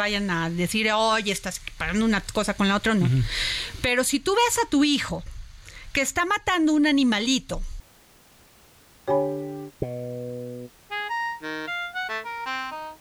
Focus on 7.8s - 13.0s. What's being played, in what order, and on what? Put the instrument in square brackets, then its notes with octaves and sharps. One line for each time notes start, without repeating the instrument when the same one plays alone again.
[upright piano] D3 G4 [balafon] C#5 G#5 B5
[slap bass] B2
[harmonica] G#4
A#5
D#3
F5
F#5
A3
A#4
C4
D#4